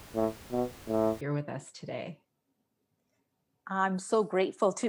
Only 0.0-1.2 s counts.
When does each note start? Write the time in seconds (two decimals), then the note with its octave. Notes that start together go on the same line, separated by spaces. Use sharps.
0.15 A2
0.52 B2
0.88 A2